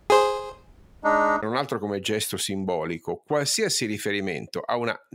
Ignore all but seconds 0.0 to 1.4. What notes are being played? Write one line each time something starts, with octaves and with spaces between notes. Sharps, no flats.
G#4 C5
G#3 D4 D#4